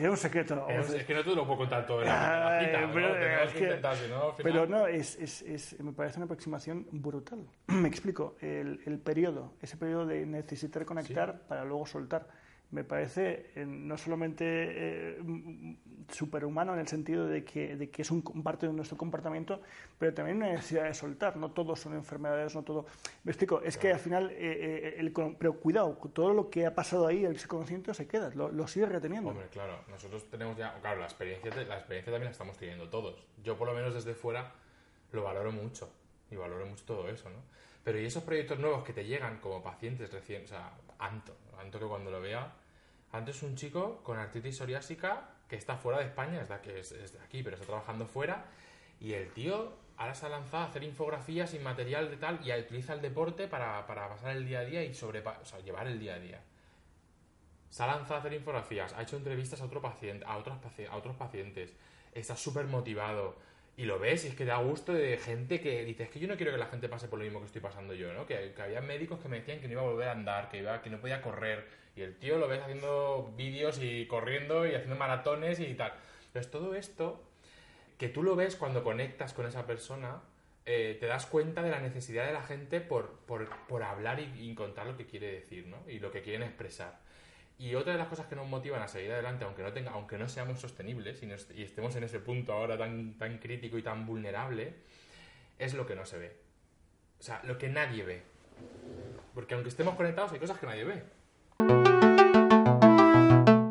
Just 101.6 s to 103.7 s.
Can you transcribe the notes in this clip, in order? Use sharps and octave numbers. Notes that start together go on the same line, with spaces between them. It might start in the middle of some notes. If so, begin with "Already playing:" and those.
Already playing: A3 F#4
B2
G4
A3
G4
A3
A3
B2
A3 E4
G4
B2
B2
A3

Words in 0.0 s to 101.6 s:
Era un secreto. Era un- es que no te lo puedo contar todo Ay, cita, ¿no? pero, es que intentar, no, al final- pero no, es, es, es- me parece una aproximación brutal. Me explico, el, el periodo, ese periodo de necesitar conectar para luego soltar, me parece eh, no solamente eh, superhumano en el sentido de que, de que es un parte de nuestro comportamiento, pero también una necesidad de soltar. No todos son enfermedades, no todo. Me explico, es que al final, eh, eh, el, pero cuidado, todo lo que ha pasado ahí, el subconsciente se queda, lo, lo sigue reteniendo. Hombre, claro, nosotros tenemos ya, claro, la experiencia, la experiencia también la estamos teniendo todos. Yo por lo menos desde fuera lo valoro mucho y valoro mucho todo eso, ¿no? Pero y esos proyectos nuevos que te llegan como pacientes recién, o sea, Anto, Anto que cuando lo vea, Anto es un chico con artritis psoriásica que está fuera de España, es de aquí, es- aquí pero está trabajando fuera y el tío ahora se ha lanzado a hacer infografías y material de tal y utiliza el deporte para, para pasar el día a día y sobre, o sea, llevar el día a día. Se ha lanzado a hacer infografías, ha hecho entrevistas a, otro paciente, otros, a otros pacientes, está súper motivado, Y lo ves y es que da gusto de gente que dice, es que yo no quiero que la gente pase por lo mismo que estoy pasando yo, ¿no? Que, que había médicos que me decían que no iba a volver a andar, que, iba, que no podía correr. Y el tío lo ves haciendo vídeos y corriendo y haciendo maratones y tal. Entonces todo esto, que tú lo ves cuando conectas con esa persona, eh, te das cuenta de la necesidad de la gente por, por, por hablar y, y contar lo que quiere decir, ¿no? Y lo que quieren expresar. Y otra de las cosas que nos motivan a seguir adelante, aunque no, tenga, aunque no seamos sostenibles y, estemos en ese punto ahora tan, tan crítico y tan vulnerable, es lo que no se ve. O sea, lo que nadie ve. Porque aunque estemos conectados, hay cosas que nadie ve.